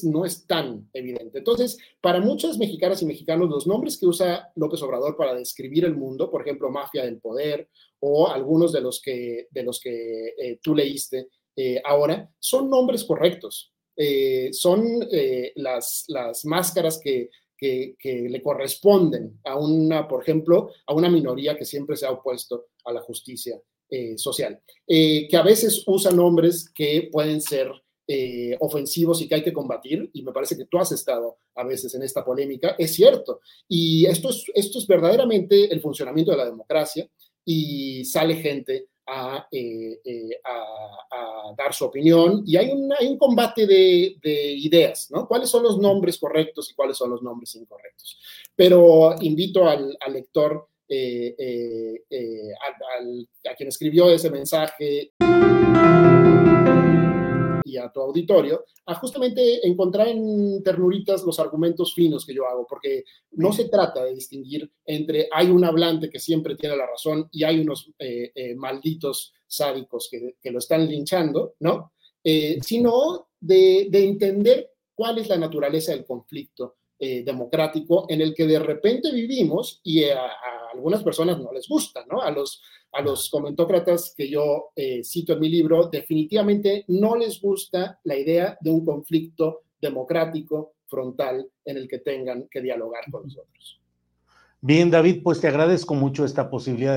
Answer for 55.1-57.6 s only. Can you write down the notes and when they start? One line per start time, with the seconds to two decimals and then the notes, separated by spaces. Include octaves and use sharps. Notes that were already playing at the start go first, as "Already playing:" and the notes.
55.20 C2 F4
55.41 C2 G4
55.62 C2 F4
55.75 E4
55.83 E3 F4
55.94 F4
56.04 C3 E4
56.25 C2 F4
56.46 C2 E4
56.66 E3 C4
56.87 C2
57.08 E3
57.28 C3